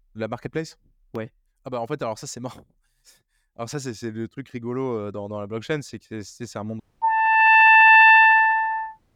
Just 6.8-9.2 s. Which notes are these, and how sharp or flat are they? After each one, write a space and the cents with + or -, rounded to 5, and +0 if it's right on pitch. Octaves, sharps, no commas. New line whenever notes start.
A5 +10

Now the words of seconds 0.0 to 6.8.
La marketplace? Ouais. Ah bah en fait, alors ça, c'est mort. Alors ça, c'est le truc rigolo euh, dans, la blockchain, c'est que c'est un monde